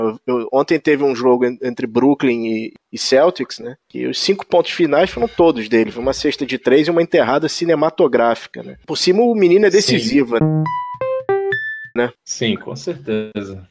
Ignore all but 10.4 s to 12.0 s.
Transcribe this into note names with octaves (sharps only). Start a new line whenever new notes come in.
D#3
B5
C5
G4
A6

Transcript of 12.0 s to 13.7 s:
né? Sim, com certeza.